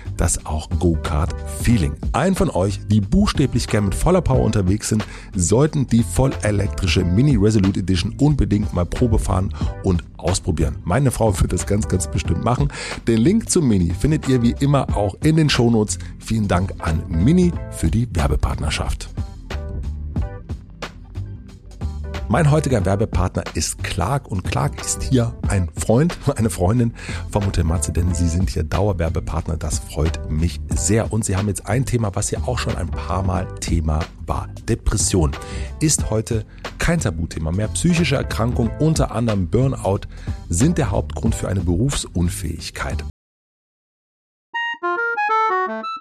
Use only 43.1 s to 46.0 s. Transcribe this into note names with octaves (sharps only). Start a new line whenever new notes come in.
A#5
F4
A#4
G#5
A4
F#4
A3
E6